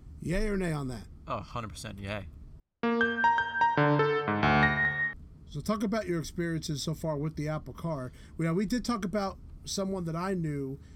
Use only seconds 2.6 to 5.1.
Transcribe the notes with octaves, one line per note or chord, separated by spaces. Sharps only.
A#3
G6
A#5
G6
A#5
D3
A4
G#2
D2
A#6
A#6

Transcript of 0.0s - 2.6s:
yay or nay on that? Oh, 100% yay.